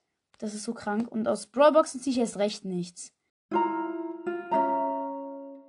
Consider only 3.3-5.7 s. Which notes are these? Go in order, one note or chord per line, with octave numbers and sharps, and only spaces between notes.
E4 F4 A#5
F4
C#4 D4 E5 A#5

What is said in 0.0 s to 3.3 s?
Das ist so krank. Und aus Brawlboxen ziehe ich erst recht nichts.